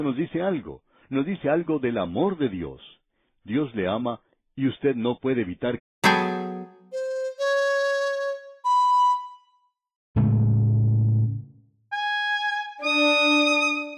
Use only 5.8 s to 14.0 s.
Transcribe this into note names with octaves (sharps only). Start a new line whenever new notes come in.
F#3 B3 G#4 A4 G5 G#5
C5
C#5
B5
A2 C#3 G#3 A3
G#5
D4 D#6